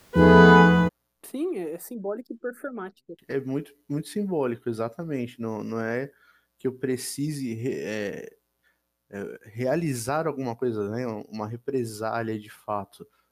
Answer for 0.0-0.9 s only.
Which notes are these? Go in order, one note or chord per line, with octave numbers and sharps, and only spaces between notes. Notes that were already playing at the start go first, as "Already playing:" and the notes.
E2 F3 A3 B3 D#4 G#4 B4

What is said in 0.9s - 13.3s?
Sim, é, é simbólico e performático. É muito, muito simbólico, exatamente. Não, não é que eu precise é, é, realizar alguma coisa, né? Uma represália de fato.